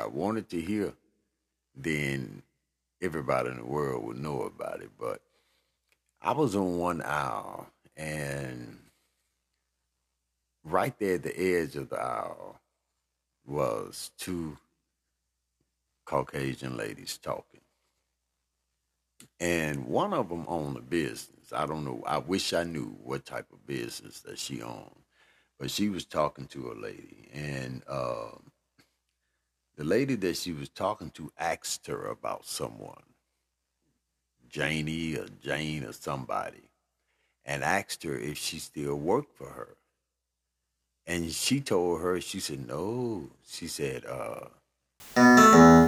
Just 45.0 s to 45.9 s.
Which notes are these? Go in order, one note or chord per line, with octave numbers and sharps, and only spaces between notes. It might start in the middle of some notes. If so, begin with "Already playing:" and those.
B2
A3
E2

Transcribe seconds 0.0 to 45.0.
I wanted to hear, then everybody in the world would know about it. But I was on one aisle, and right there at the edge of the aisle was two Caucasian ladies talking. And one of them owned a business. I don't know. I wish I knew what type of business that she owned. But she was talking to a lady. And uh, the lady that she was talking to asked her about someone, Janie or Jane or somebody, and asked her if she still worked for her. And she told her, she said, no. She said, uh,